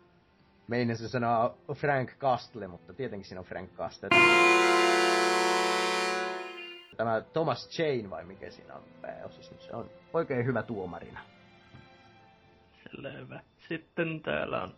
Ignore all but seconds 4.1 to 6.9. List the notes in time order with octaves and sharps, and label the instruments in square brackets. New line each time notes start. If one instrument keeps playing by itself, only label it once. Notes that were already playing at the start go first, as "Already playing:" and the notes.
[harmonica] F#3 A3 B4 [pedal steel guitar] F4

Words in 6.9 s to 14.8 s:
Tämä Thomas Jane vai mikä siinä on pääosassa, niin se on oikein hyvä tuomarina. Selvä. Sitten täällä on...